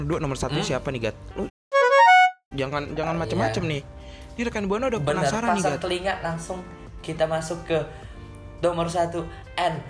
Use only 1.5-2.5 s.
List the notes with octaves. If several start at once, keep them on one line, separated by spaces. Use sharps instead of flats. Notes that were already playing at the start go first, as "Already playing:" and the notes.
C#5
B4
C#5
A#5
F#5